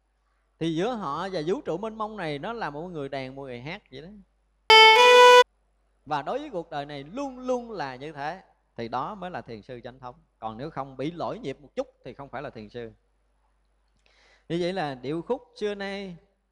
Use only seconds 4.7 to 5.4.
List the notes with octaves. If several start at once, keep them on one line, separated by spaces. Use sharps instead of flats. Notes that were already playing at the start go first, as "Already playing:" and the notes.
Already playing: A4
B4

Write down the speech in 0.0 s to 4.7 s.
Thì giữa họ và vũ trụ mênh mông này, nó là một người đàn, một người hát vậy đó.